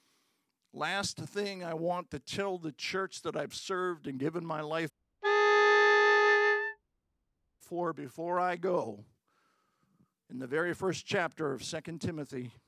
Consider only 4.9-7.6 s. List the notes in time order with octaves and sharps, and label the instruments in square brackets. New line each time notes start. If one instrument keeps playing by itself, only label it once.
[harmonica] G#4 A5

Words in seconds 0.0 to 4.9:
Last thing I want to tell the church that I've served and given my life